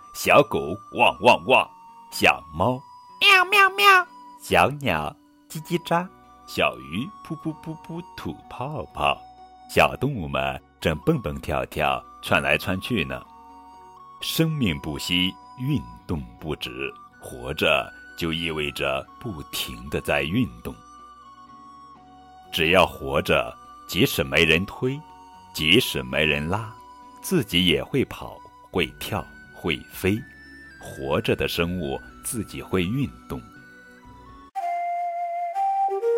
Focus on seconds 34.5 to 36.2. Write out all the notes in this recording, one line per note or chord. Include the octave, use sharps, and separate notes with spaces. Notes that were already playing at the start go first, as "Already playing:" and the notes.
G5
F5
G5
G4
A#4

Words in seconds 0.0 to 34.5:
小狗汪汪汪，小猫喵喵喵，小鸟叽叽喳，小鱼噗噗噗噗吐泡泡，小动物们正蹦蹦跳跳窜来窜去呢。生命不息，运动不止，活着就意味着不停的在运动。只要活着，即使没人推，即使没人拉，自己也会跑、会跳、会飞。活着的生物自己会运动。